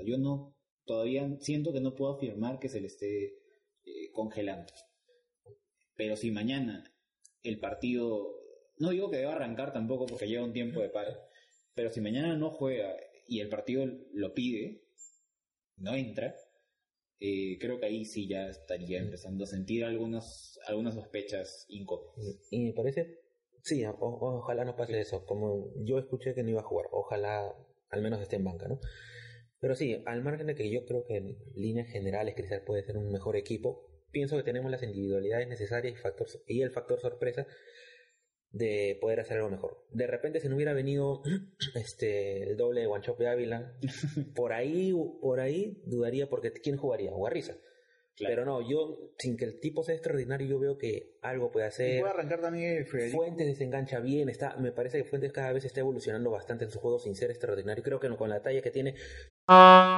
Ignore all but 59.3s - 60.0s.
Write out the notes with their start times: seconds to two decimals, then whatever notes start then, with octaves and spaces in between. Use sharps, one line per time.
59.49 F#3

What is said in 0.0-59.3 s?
Yo no, todavía siento que no puedo afirmar que se le esté eh, congelando. Pero si mañana el partido, no digo que deba arrancar tampoco porque lleva un tiempo de paro, pero si mañana no juega y el partido lo pide, no entra, eh, creo que ahí sí ya estaría empezando a sentir algunos, algunas sospechas incómodas. Y me parece... Sí, o- ojalá no pase eso. Como yo escuché que no iba a jugar. Ojalá al menos esté en banca, ¿no? Pero sí, al margen de que yo creo que en líneas generales Cristal puede ser un mejor equipo, pienso que tenemos las individualidades necesarias y, factor, y el factor sorpresa de poder hacer algo mejor. De repente si no hubiera venido este el doble de Guanchope Ávila, por ahí por ahí dudaría porque quién jugaría, Guarriza. Claro. Pero no, yo sin que el tipo sea extraordinario, yo veo que algo puede Y hacer. puede arrancar también el Federico. Fuentes desengancha bien, está, me parece que Fuentes cada vez está evolucionando bastante en su juego sin ser extraordinario. Creo que no- con la talla que tiene